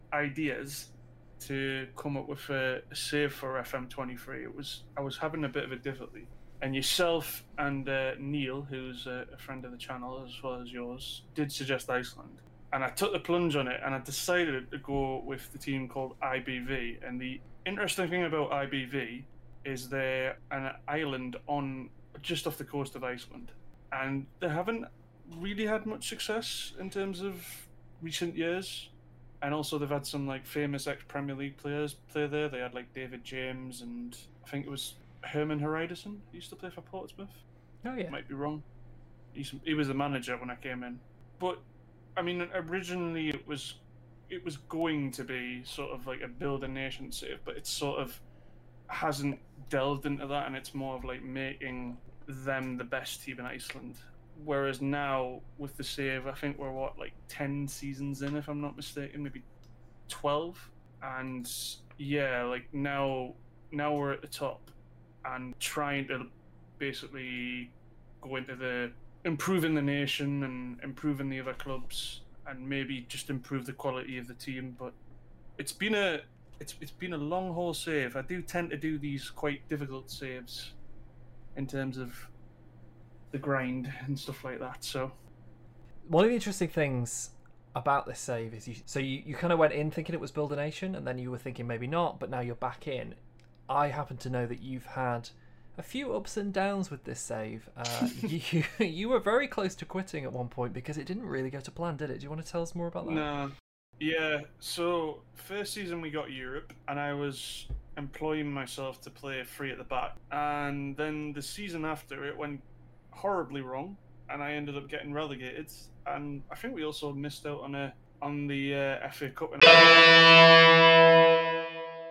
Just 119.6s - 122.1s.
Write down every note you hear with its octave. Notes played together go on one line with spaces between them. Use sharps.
B4 E5